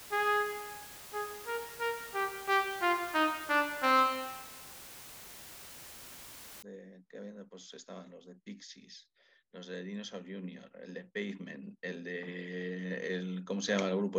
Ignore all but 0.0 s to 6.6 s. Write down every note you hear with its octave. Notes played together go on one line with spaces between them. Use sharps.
G#4
G#4
A#4
A#4
G4
G4
F4
D#4
D4
C4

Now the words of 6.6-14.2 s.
De, que habían, pues estaban los de Pixies, los de Dinosaur Jr., el de Pavement, el de, el, ¿cómo se llama el grupo